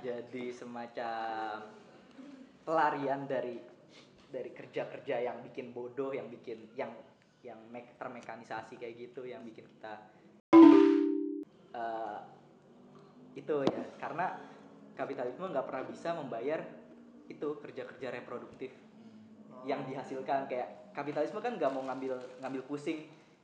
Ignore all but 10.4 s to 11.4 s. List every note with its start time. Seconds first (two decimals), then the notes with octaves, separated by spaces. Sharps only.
10.53 E4
10.62 D4
10.72 G4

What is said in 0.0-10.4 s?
Jadi semacam pelarian dari dari kerja-kerja yang bikin bodoh yang bikin yang yang mek- termekanisasi kayak gitu yang bikin kita